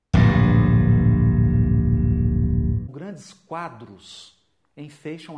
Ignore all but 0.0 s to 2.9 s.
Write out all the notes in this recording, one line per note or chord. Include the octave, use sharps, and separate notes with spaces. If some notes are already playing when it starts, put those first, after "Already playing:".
D1 A#1 G2